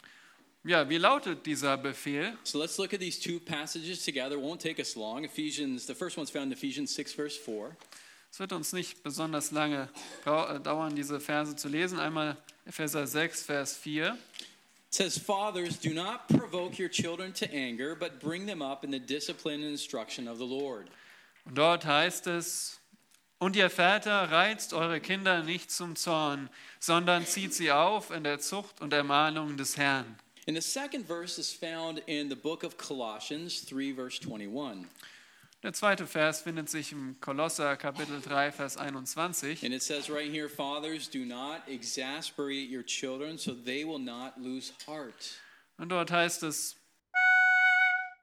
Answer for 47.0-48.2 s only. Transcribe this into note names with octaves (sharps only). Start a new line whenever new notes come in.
F#5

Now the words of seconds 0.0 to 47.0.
Ja, wie lautet dieser Befehl? So, let's look at these two passages together. It won't take us long. Ephesians, the first one's found in Ephesians 6, verse 4. Es wird uns nicht besonders lange äh, dauern, diese Verse zu lesen. Einmal Epheser 6, Vers 4. It says, Fathers, do not provoke your children to anger, but bring them up in the discipline and instruction of the Lord. Und dort heißt es, und ihr Väter reizt eure Kinder nicht zum Zorn, sondern zieht sie auf in der Zucht und Ermahnung des Herrn. And the second verse is found in the book of Colossians 3, verse 21. Der zweite Vers findet sich im Kolosser Kapitel 3, Vers 21. And it says right here, Fathers, do not exasperate your children so they will not lose heart. Und dort heißt es,